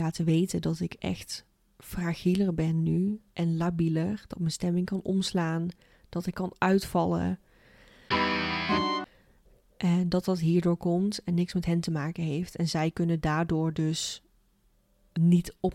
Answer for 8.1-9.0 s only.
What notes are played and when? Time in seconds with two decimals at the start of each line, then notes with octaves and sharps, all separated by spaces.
8.11 E2 E3 G3 B3 D#4 B5 C#6 A6
8.69 G3 D4 D#4 F#4 F#5 C6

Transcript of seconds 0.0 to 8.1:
laten weten dat ik echt fragieler ben nu en labieler. Dat mijn stemming kan omslaan, dat ik kan uitvallen.